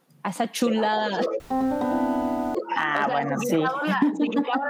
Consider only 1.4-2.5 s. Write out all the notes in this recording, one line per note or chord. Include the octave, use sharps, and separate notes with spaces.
C4
C4
D4
B3
E4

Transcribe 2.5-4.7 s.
Ah, bueno, sí. La,